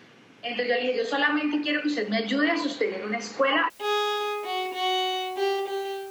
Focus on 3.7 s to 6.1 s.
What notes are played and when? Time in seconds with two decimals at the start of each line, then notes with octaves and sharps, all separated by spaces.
3.81 G#4
4.44 F#4
4.74 F#4
5.37 G4
5.68 G4